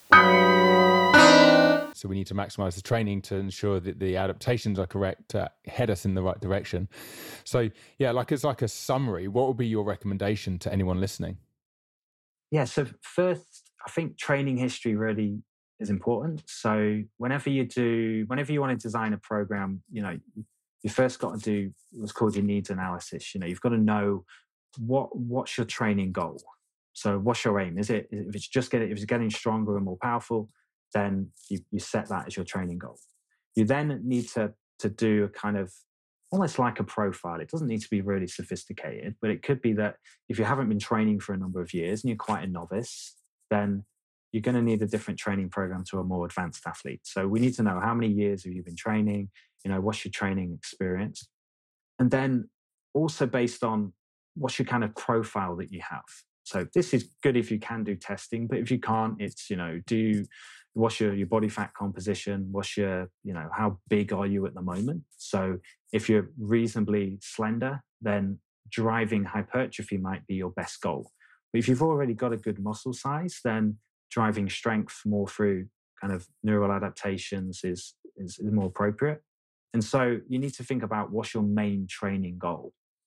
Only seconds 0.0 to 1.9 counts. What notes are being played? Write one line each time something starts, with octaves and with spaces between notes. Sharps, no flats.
G2 F#3 B5 D#6 G6 C#7
E3 C4 D4 D#4 F#6